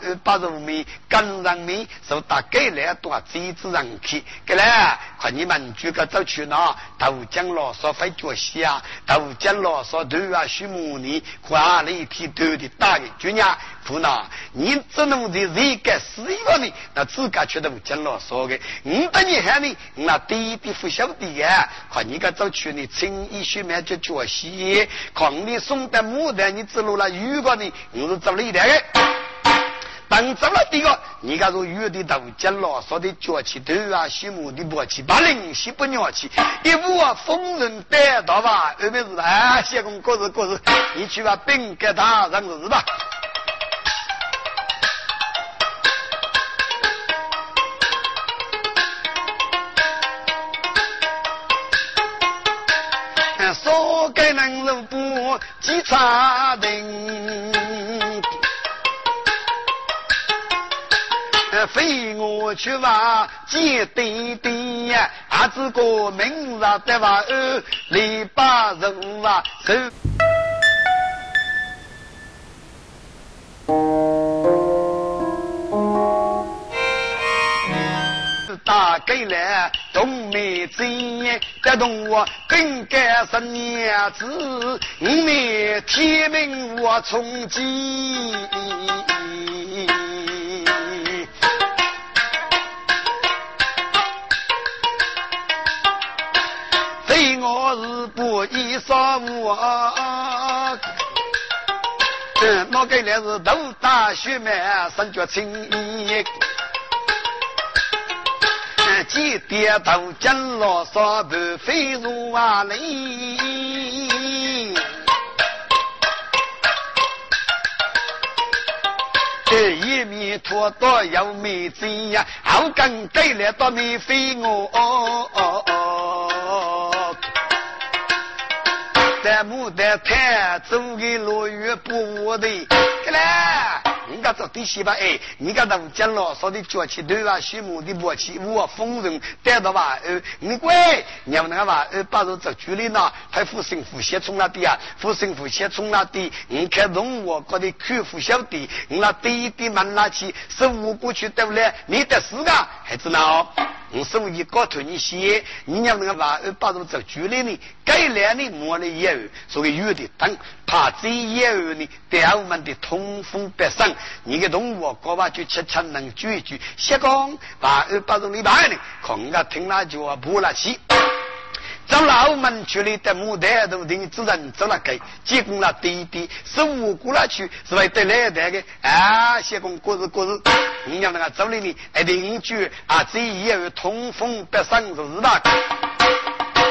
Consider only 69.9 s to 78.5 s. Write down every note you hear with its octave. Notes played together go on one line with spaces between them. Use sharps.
G#1
E5
A6
F#5
A6
D#3
F3
E4
G#3
F#4
A#4 C5 E5 G5
A#4 D#5 C6 C#6
D#3 F#3 B3 D#4 E4
G6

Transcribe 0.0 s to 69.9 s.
二八十五米跟上米，是大概来多几只人去？给来，看你们举个走去哪？豆浆老少会脚下，豆浆老少都要许模拟，花里皮头的大人，就伢不呐，你只能的一个死一个呢，那自个觉得讲了说的，你等你喊你，那弟弟不晓得呀，看你个走去你轻易血面就脚洗，看你送的牡丹，你走路了雨过呢，我是走了一点。等走了这个，你看说有的都讲了，说的脚气头啊，西木的簸箕，把零西不鸟气，一啊风人得到吧，二妹子啊，谢公过日过日，你去把饼给他让日吧。给能如不记差人。非我去吧，见弟弟呀，阿子个明日的话哦，篱笆人啊，手